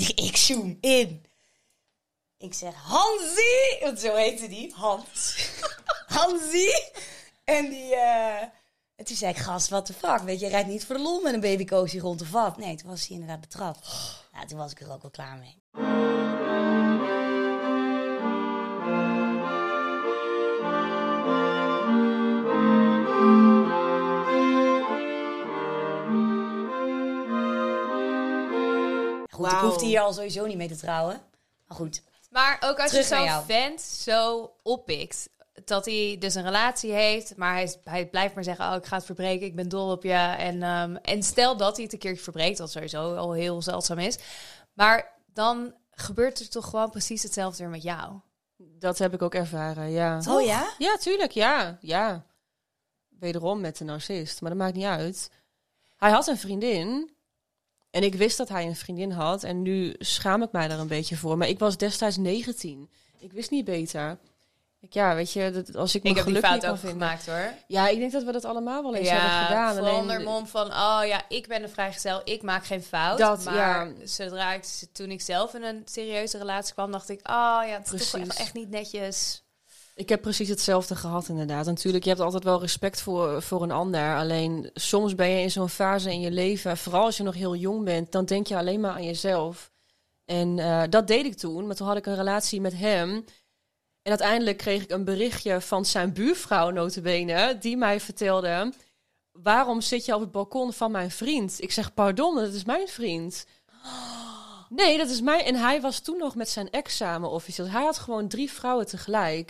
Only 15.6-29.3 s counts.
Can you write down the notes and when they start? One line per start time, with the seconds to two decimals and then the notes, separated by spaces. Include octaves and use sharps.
15.78 D3 A3 C4 D#4 A#4
16.38 D3 A3 D#4 G4
16.98 G3 C4 G4 D5
17.59 C4 G4 D5
18.19 G3 A#3 D4
18.80 F3 A#3 D4 F4 C5
19.40 C4 F4 A4 D5
20.01 D4 F4 A#4 D5
20.61 F3 A3 D4 G4 D5
21.22 F3 C4 F4 A#4 D5
21.82 G3 A#3 D4
22.43 D#3 A3 C4 D#4
23.03 A3 C4 G4
23.64 F3 C4 G4
24.24 C4 F4 C5
24.84 D4 F4 A4
25.45 D#3 G3 D4
26.06 A3 D#4 G4
26.66 C4 F4 C5
27.27 A#3 F4 C5 D#5
27.87 C4 D#4 G4
28.48 C4 F4 A#4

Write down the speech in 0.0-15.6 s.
ik zoom in. Ik zeg, Hansie! Want zo heette die. Hans. Hansie! En die... Uh, en toen zei ik, gast, wat de fuck? Weet je, je rijdt niet voor de lol met een babycozy rond de vat. Nee, toen was hij inderdaad betrapt. Ja, toen was ik er ook wel klaar mee.